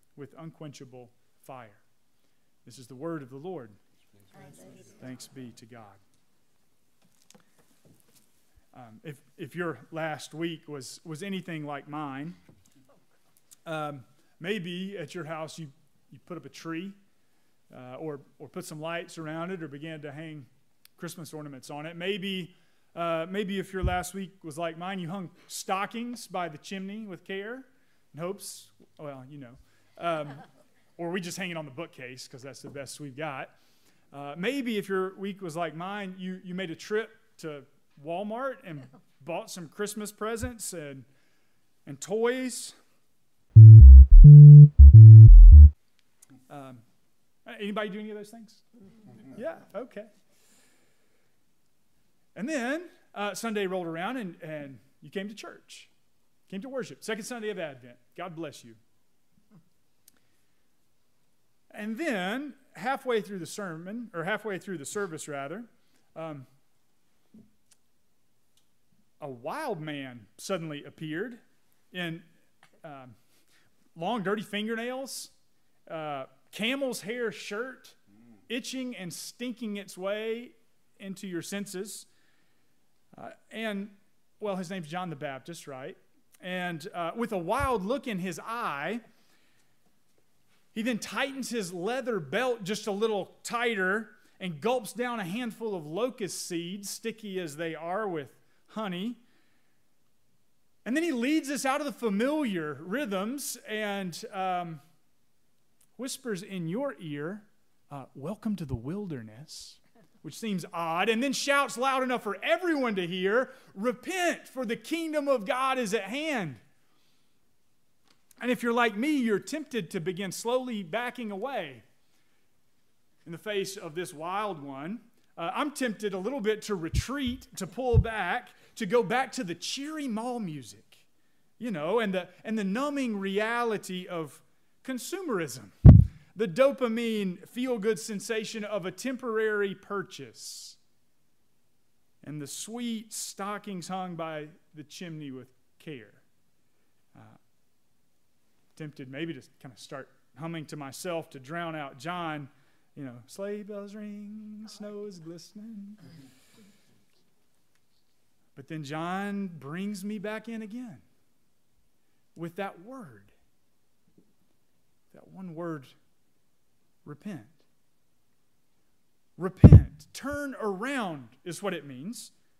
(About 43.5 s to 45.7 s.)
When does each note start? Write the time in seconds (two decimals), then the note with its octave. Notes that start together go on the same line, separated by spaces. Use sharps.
43.56 A2
43.80 C2
44.11 D1
44.24 D3
44.79 C#2
44.94 A2
45.27 E1
45.52 D2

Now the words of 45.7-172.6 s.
Um, Anybody do any of those things? Yeah, okay. And then uh, Sunday rolled around and, and you came to church, came to worship. Second Sunday of Advent. God bless you. And then, halfway through the sermon, or halfway through the service, rather, um, a wild man suddenly appeared in um, long, dirty fingernails, uh, camel's hair shirt, itching and stinking its way into your senses. Uh, and, well, his name's John the Baptist, right? And uh, with a wild look in his eye, he then tightens his leather belt just a little tighter and gulps down a handful of locust seeds, sticky as they are with honey. And then he leads us out of the familiar rhythms and um, whispers in your ear, uh, Welcome to the wilderness, which seems odd, and then shouts loud enough for everyone to hear, Repent, for the kingdom of God is at hand. And if you're like me, you're tempted to begin slowly backing away in the face of this wild one. Uh, I'm tempted a little bit to retreat, to pull back, to go back to the cheery mall music, you know, and the, and the numbing reality of consumerism the dopamine feel good sensation of a temporary purchase, and the sweet stockings hung by the chimney with care. Uh, tempted maybe to kind of start humming to myself to drown out John, you know, sleigh bells ring, snow is glistening. But then John brings me back in again with that word. That one word repent. Repent, turn around is what it means.